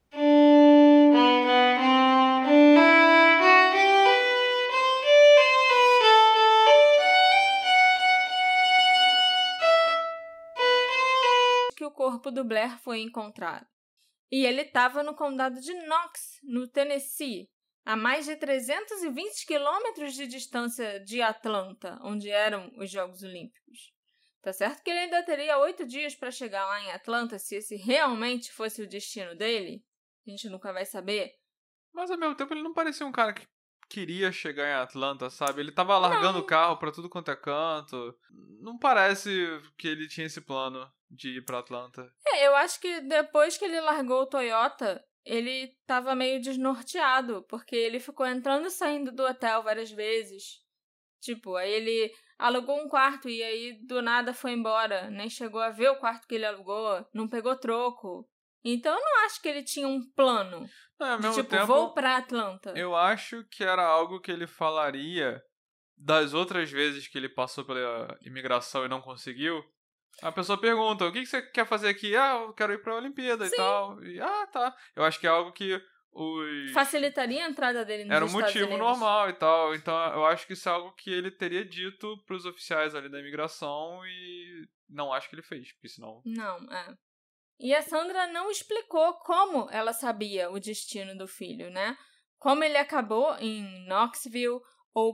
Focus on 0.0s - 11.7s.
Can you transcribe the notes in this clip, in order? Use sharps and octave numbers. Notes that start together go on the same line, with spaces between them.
D4
B3
B3
C4
D4
E4
F#4
G4
B4
C5
D5
C5
B4
A4
A4
D5
F#5
G5
F#5
F#5
F#5
E5
B4
C5
B4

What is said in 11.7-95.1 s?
que o corpo do Blair foi encontrado. E ele estava no condado de Knox, no Tennessee, a mais de 320 quilômetros de distância de Atlanta, onde eram os Jogos Olímpicos. Tá certo que ele ainda teria oito dias para chegar lá em Atlanta se esse realmente fosse o destino dele. A gente nunca vai saber. Mas ao mesmo tempo ele não parecia um cara que queria chegar em Atlanta, sabe? Ele tava largando Não. o carro pra tudo quanto é canto. Não parece que ele tinha esse plano de ir pra Atlanta. É, eu acho que depois que ele largou o Toyota, ele tava meio desnorteado, porque ele ficou entrando e saindo do hotel várias vezes. Tipo, aí ele alugou um quarto e aí do nada foi embora, nem chegou a ver o quarto que ele alugou, não pegou troco. Então eu não acho que ele tinha um plano ao de tipo, tempo, vou pra Atlanta. eu acho que era algo que ele falaria das outras vezes que ele passou pela imigração e não conseguiu. A pessoa pergunta, o que que você quer fazer aqui? Ah, eu quero ir pra Olimpíada Sim. e tal. E, ah, tá. Eu acho que é algo que os... Facilitaria a entrada dele nos Era um Estados motivo Unidos. normal e tal. Então eu acho que isso é algo que ele teria dito pros oficiais ali da imigração e não acho que ele fez, porque senão. Não, é. E a Sandra não explicou como ela sabia o destino do filho, né? Como ele acabou em Knoxville ou